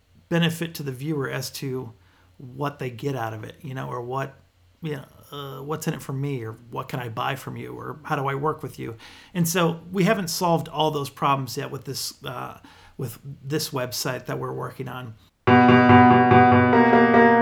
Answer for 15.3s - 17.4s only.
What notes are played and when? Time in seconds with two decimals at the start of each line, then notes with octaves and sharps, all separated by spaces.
15.47 B2
15.68 B2
15.89 B2
16.10 B2
16.31 B2
16.52 B2
16.73 A#3
16.93 A#3
17.14 A#3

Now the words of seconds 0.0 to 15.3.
benefit to the viewer as to what they get out of it, you know, or what you know, uh, what's in it for me or what can I buy from you or how do I work with you? And so we haven't solved all those problems yet with this uh, with this website that we're working on,